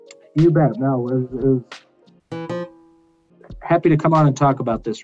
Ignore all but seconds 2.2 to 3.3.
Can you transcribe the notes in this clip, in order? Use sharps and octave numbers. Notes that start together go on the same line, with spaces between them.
E3
F3